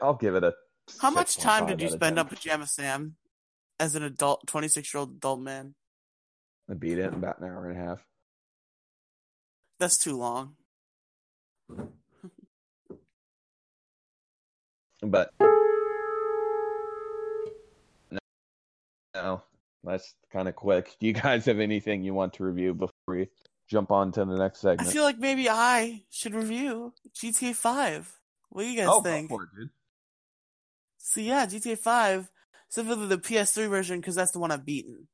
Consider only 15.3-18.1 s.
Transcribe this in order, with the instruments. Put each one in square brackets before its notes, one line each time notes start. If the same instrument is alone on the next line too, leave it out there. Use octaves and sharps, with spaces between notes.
[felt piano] G#4 A4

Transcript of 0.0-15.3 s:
I'll give it a. How much time did you spend 10. on Pajama Sam as an adult, 26 year old adult man? I beat it in about an hour and a half. That's too long. But